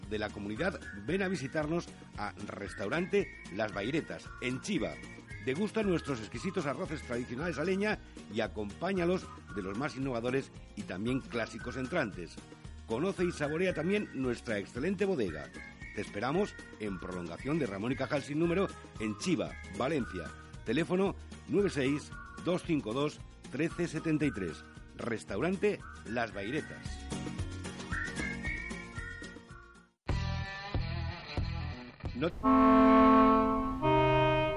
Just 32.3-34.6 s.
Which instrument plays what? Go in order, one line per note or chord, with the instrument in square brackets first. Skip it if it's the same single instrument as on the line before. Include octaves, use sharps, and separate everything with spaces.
[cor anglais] A3 [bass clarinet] C4
[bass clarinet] C3 [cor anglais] D#4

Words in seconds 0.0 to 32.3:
de la comunidad, ven a visitarnos a Restaurante Las Bairetas, en Chiva. Degusta nuestros exquisitos arroces tradicionales a leña y acompáñalos de los más innovadores y también clásicos entrantes. Conoce y saborea también nuestra excelente bodega. Te esperamos en prolongación de Ramón y Cajal sin número en Chiva, Valencia. Teléfono 96 252 1373. Restaurante Las Bairetas. No